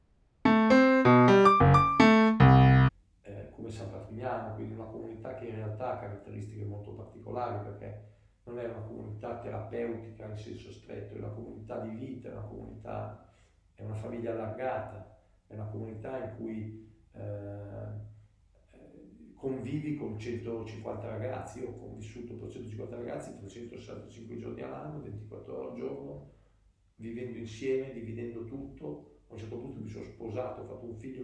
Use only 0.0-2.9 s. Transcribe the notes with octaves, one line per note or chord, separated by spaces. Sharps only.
A3
C4
B2
G3
D6
F#1
D6
A3
C2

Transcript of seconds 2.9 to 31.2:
eh, come San Partignano, quindi una comunità che in realtà ha caratteristiche molto particolari perché non è una comunità terapeutica in senso stretto, è una comunità di vita, è una comunità, è una famiglia allargata, è una comunità in cui eh, eh convivi con 150 ragazzi, io ho convissuto con 150 ragazzi 365 giorni all'anno, 24 ore al giorno, vivendo insieme, dividendo tutto, a un certo punto mi sono sposato, ho fatto un figlio,